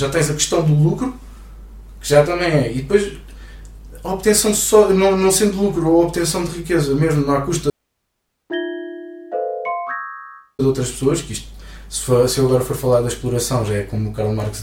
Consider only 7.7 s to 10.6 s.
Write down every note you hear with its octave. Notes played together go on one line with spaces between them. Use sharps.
D#4 F4 E5 G#6 A#6 G7
A4 B4 C5 D#5 F5
F5 C6 C#7
C#6 D#6 E6 G6 G#6 A#6